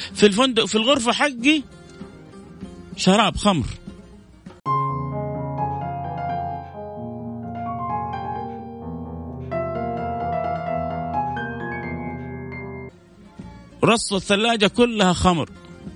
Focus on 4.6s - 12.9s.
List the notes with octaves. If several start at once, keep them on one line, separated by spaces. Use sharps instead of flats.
C#3 C6
E2
G#3
C#3
F2 G#5
F2 F5
E3 G5
F5
F2 G5
C4
G#3
A#2
A#2
F2 F5
F5
C3 C#6
C6
F2 G#5
G3 G5
G#5
A#3 G5
A#3
E2
E2
C3
F3 E5
A#3 F5
F2 F5
E3 F5
E5
E3 F5
F5
E2 E5
E2 F5
C3 G#5
A#3 G6
F3 G#6
C#7
E2 C7
C3
G3
G3 C7